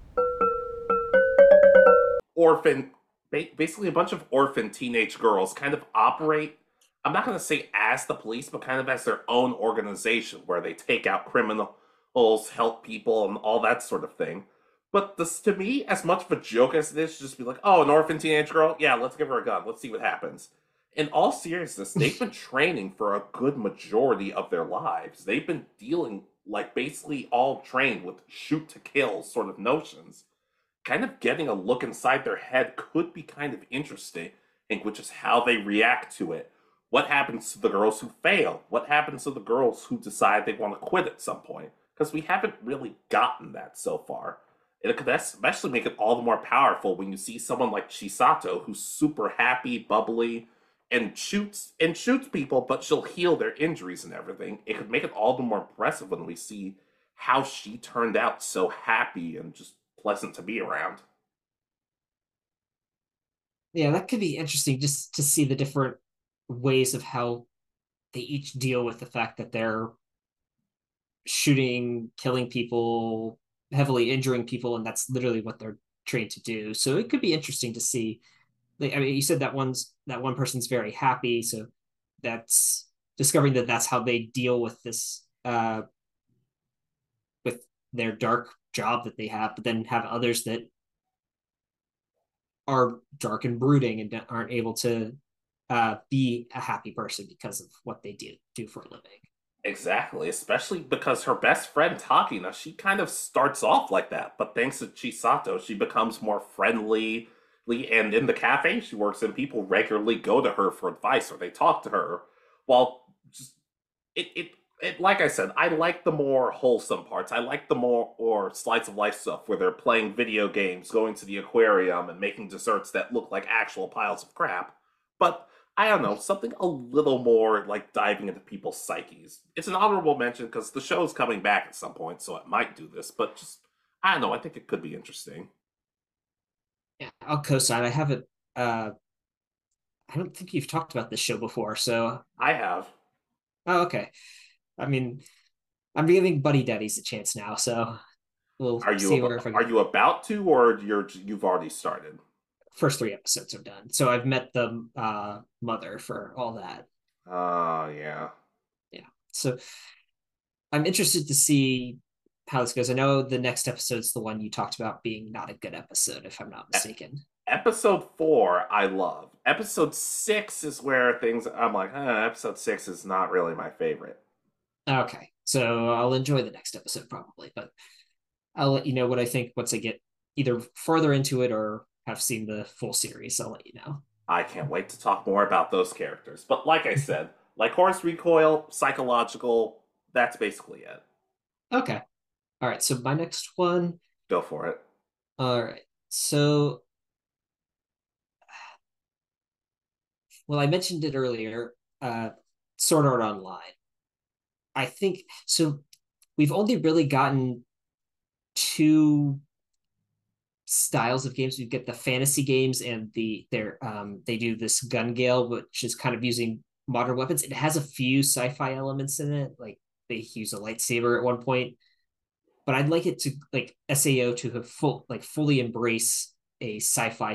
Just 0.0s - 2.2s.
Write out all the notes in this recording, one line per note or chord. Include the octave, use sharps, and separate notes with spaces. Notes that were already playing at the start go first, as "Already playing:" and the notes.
B4
A#4
A#4
C5
C#5
D5
C#5
C5
B4